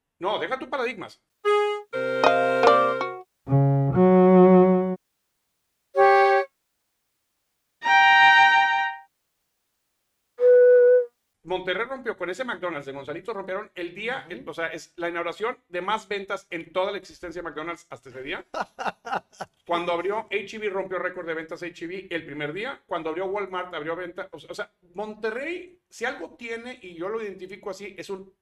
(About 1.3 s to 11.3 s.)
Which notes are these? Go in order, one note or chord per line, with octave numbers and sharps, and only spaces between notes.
G#4
C3 A#4 C5
D#5 F5
A#3 D5
F#4
C#3
F#3
G4 C#5
G5 A#5
B4